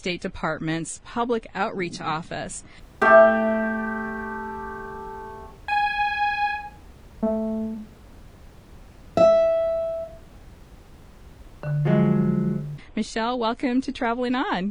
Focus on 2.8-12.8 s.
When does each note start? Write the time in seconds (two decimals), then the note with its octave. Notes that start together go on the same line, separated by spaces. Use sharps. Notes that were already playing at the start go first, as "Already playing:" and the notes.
3.01 A3 G4
5.68 G#5
7.23 A3
9.17 E5
11.63 D3
11.85 F3 F#3 G#3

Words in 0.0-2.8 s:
State Department's Public Outreach Office.